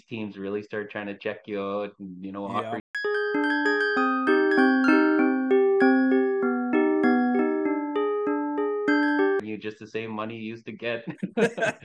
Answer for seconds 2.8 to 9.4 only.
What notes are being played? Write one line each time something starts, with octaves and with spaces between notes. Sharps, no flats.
G#6
G#4
G6
D4
G6
G#6
G#4 G#6
G6
C4 D#6
D#4 G4 G6
G#6
C4 G6
F6
D#4 G4 G6
C4
G4
C4 G#6
G4
B3
D#4 G4
B3 G#6
D#4 G4
D4
G#4
D4
G#4
D4 G6
G#6
G6
G4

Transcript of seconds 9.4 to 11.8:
offering you just the same money you used to get